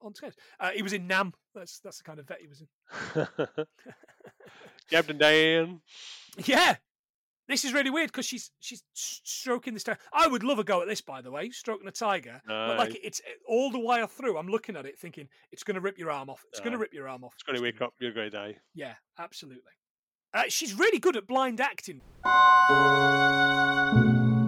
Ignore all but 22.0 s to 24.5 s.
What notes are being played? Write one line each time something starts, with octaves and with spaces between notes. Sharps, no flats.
F#5 C6
C#3
B2 A3